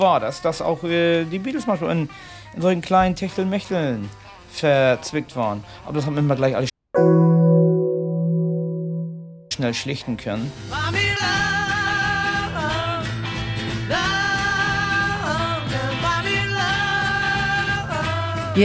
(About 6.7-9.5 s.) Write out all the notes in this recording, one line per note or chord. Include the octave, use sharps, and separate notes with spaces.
E3 F#4 B4 C#5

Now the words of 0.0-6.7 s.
war das, dass auch äh, die Beatles manchmal in, in solchen kleinen Techtelmechteln verzwickt waren. Aber das haben wir immer gleich alles